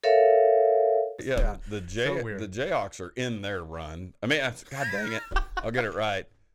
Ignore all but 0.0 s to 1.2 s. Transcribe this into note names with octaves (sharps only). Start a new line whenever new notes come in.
A4 A#4 C#5 E5 F5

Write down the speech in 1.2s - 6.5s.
is. Yeah, The Jay So the Jayhawks are in their run. I mean, God dang it, I'll get it right.